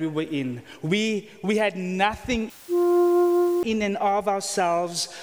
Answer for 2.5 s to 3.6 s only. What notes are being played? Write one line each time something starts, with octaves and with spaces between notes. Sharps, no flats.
F4